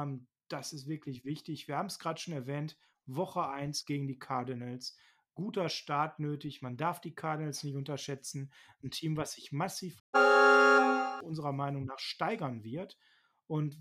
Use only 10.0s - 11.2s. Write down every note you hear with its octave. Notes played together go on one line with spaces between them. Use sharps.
C4 G#4 C#5 F6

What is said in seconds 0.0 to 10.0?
haben, das ist wirklich wichtig. Wir haben es gerade schon erwähnt, Woche 1 gegen die Cardinals, guter Start nötig. Man darf die Cardinals nicht unterschätzen. Ein Team, was sich massiv